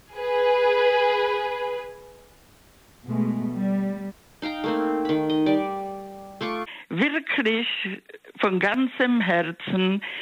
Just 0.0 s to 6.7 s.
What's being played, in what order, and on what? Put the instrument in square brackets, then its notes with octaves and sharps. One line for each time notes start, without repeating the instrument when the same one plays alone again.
[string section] G#4 B4
[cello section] B2 G#3 A3
G3
[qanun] D#4 F5 G5 A#5
A3 A#3 C4
D#3 B5
D#5
G3 D5
A3 F4 C#6 D6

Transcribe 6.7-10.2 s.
wirklich von ganzem Herzen